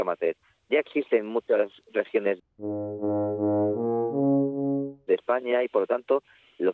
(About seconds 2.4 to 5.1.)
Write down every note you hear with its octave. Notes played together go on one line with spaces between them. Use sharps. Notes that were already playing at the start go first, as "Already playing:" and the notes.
G#2
G#2
G#2
A#2
C#3
C#3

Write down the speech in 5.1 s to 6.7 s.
de España y por lo tanto lo